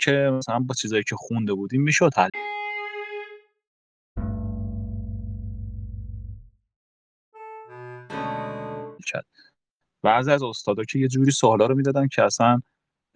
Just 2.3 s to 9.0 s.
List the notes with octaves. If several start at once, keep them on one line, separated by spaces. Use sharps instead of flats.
G#4
D#1 G#1 G2 A3
A4
B2
D#2 B2 D3 G#3 A3 C#4 C#5